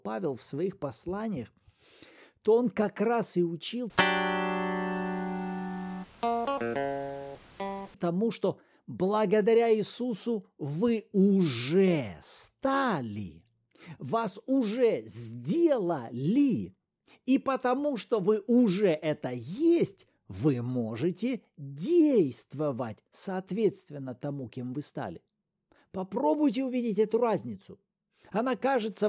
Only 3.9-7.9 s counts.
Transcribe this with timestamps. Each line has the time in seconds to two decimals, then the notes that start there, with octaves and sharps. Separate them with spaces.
3.99 F#3 D4 G4
6.23 A#3
6.47 C#4
6.61 A#2
6.76 C#3
7.60 G3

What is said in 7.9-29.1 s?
тому, что– благодаря Иисусу вы уже стали, вас уже сделали. И потому что вы уже это есть, вы можете действовать соответственно тому, кем вы стали. Попробуйте увидеть эту разницу. Она кажется